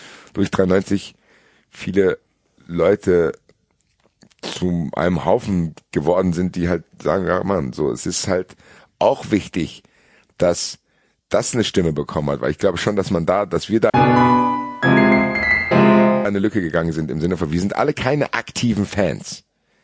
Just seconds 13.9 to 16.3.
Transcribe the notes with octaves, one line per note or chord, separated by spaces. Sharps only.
B2 B3 D4 G#5
B5
C3 F3 G#3 G#6
C7
C7
C7
B6
C7
C3 F3 G#3 C4